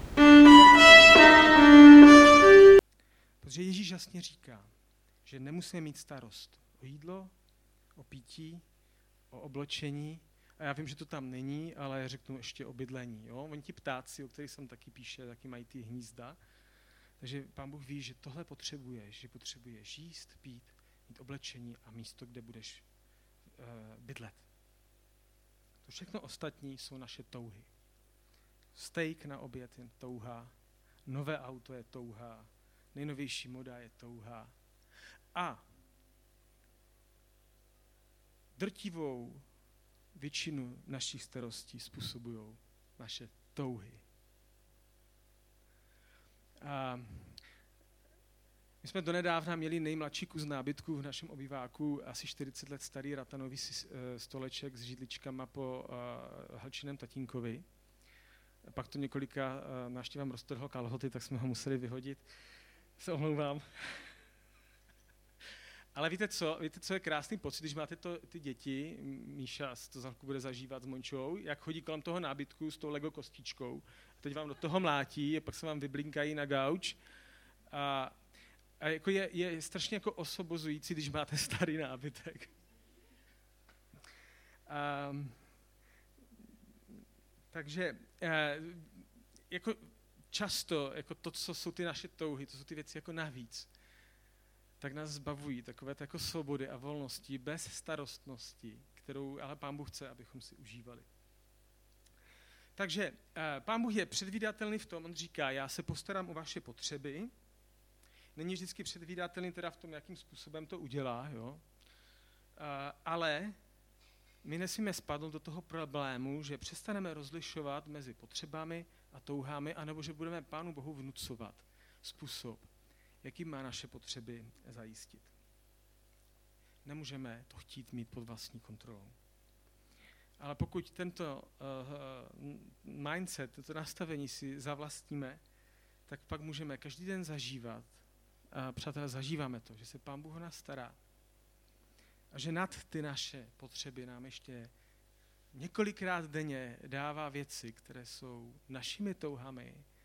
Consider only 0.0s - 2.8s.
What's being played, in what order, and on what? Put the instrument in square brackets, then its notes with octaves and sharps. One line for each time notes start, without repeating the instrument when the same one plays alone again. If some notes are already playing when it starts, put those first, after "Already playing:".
[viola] D4
B5
E5
D#4
D4
D5
G4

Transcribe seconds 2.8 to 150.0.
Protože Ježíš jasně říká, že nemusíme mít starost o jídlo, o pití, o oblečení, a já vím, že to tam není, ale řeknu ještě o bydlení. Jo? Oni ti ptáci, o kterých jsem taky píše, taky mají ty hnízda. Takže pán Bůh ví, že tohle potřebuješ, že potřebuješ jíst, pít, mít oblečení a místo, kde budeš uh, bydlet. To všechno ostatní jsou naše touhy. Steak na oběd je touha, nové auto je touha, nejnovější moda je touha. A drtivou většinu našich starostí způsobují naše touhy. A my jsme donedávna měli nejmladší kus nábytku v našem obýváku, asi 40 let starý ratanový eh, stoleček s židličkama po uh, hlčinem tatínkovi. Pak to několika uh, návštěvám roztrhlo kalhoty, tak jsme ho museli vyhodit. Se omlouvám. Ale víte co, víte, co je krásný pocit, když máte to, ty děti, Míša to za bude zažívat s Mončou, jak chodí kolem toho nábytku s tou Lego kostičkou, a teď vám do toho mlátí, a pak se vám vyblinkají na gauč. A, a jako je, je strašně jako osobozující, když máte starý nábytek. A, takže eh, jako často jako to, co jsou ty naše touhy, to jsou ty věci jako navíc tak nás zbavují takové jako svobody a volnosti bez starostnosti, kterou ale Pán Bůh chce, abychom si užívali. Takže eh, Pán Bůh je předvídatelný v tom, on říká, já se postarám o vaše potřeby, není vždycky předvídatelný teda v tom, jakým způsobem to udělá, jo? Eh, ale my nesmíme spadnout do toho problému, že přestaneme rozlišovat mezi potřebami a touhami, anebo že budeme Pánu Bohu vnucovat způsob, jaký má naše potřeby zajistit. Nemůžeme to chtít mít pod vlastní kontrolou. Ale pokud tento uh, mindset, toto nastavení si zavlastníme, tak pak můžeme každý den zažívat, a přátelé, zažíváme to, že se Pán Bůh nás stará a že nad ty naše potřeby nám ještě několikrát denně dává věci, které jsou našimi touhami